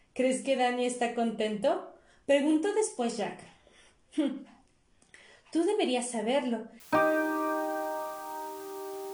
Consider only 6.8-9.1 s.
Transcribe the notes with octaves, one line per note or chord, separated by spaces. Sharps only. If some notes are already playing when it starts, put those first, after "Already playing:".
D#4 G4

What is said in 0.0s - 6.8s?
¿Crees que Danny está contento? preguntó después Jack. Tú deberías saberlo.